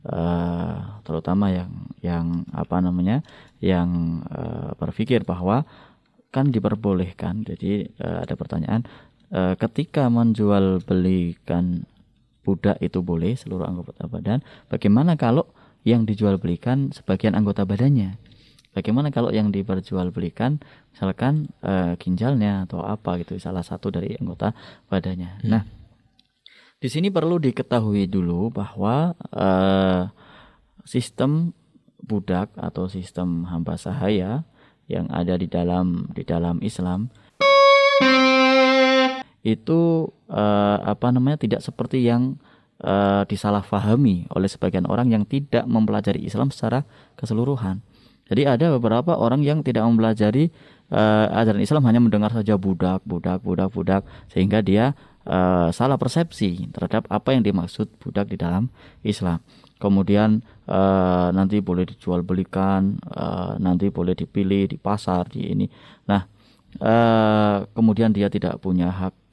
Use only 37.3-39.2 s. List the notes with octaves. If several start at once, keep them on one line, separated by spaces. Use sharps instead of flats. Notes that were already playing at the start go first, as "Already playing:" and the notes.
C#5
C4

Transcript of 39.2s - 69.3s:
itu uh, apa namanya tidak seperti yang uh, disalahfahami oleh sebagian orang yang tidak mempelajari Islam secara keseluruhan. Jadi ada beberapa orang yang tidak mempelajari uh, ajaran Islam hanya mendengar saja budak, budak, budak, budak sehingga dia uh, salah persepsi terhadap apa yang dimaksud budak di dalam Islam. Kemudian uh, nanti boleh dijual belikan, uh, nanti boleh dipilih di pasar di ini. Nah, uh, kemudian dia tidak punya hak